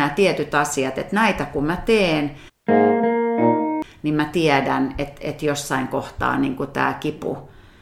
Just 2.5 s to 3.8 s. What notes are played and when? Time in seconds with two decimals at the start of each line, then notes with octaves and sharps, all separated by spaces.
2.69 G#2 A#3
3.03 A#3
3.38 A#2 D#4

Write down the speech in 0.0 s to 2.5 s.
nämä tietyt asiat, että näitä kun mä teen,